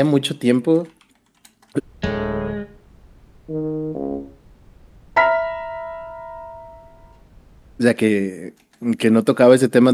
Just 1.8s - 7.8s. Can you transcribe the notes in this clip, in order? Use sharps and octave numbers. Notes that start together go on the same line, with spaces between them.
D1 D2 A2 D3 G#3
D#3
C#2
E5 A#5 B5 F6 B6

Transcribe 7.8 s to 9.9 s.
sea, que, que no tocaba ese tema